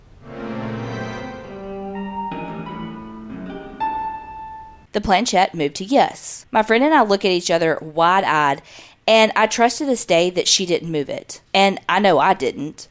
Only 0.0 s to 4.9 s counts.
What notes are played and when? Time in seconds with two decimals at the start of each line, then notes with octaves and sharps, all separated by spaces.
0.19 A#2 C#3 A3 A#3 C4
0.70 F#2 B3 C5 G5 G6 B6
1.45 G3
1.95 A#5
2.31 E3 F3 D4 D#4 A#4 G#5
2.46 A2 E3 G3
2.66 A2 F#4 B5
3.30 F#2 A2 C3
3.46 G#3 G4
3.80 A5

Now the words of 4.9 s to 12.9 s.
The planchette moved to yes. My friend and I look at each other wide eyed, and I trust to this day that she didn't move it. And I know I didn't.